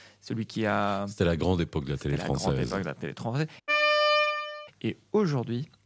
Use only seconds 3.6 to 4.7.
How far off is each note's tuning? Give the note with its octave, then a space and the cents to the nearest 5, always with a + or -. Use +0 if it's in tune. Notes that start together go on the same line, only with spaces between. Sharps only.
D5 +35